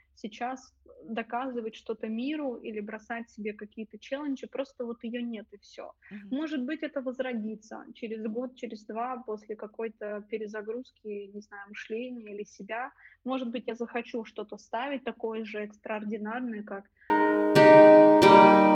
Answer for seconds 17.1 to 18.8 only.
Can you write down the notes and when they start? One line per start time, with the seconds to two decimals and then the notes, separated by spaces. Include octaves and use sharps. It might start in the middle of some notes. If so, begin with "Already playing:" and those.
Already playing: G#3 D#4 A#4
17.55 G#3 D#4 G4
18.22 G3 A#3 D#4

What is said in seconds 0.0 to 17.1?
сейчас доказывать что-то миру или бросать себе какие-то челленджи, просто вот ее нет и все. Mm-hmm. Может быть, это возродится через год, через два после какой-то перезагрузки, не знаю, мышления или себя. Может быть, я захочу что-то ставить такое же экстраординарное, как